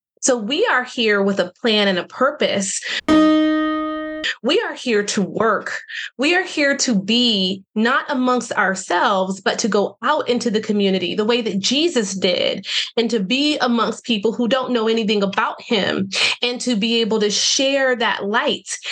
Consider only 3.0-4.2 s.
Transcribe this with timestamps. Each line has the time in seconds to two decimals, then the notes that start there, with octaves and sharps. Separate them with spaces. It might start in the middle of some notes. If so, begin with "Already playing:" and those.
3.08 D#4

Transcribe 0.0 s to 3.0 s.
So we are here with a plan and a purpose.